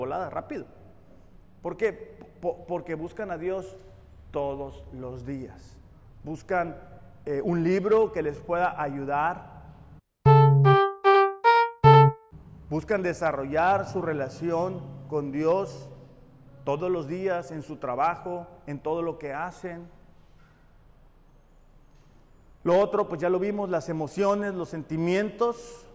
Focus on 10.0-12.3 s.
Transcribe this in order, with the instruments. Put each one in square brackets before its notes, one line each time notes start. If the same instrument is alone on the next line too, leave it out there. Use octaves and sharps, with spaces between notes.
[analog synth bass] C#3 [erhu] A4
[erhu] G4
G4
A#4
[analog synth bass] C#3 [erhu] A4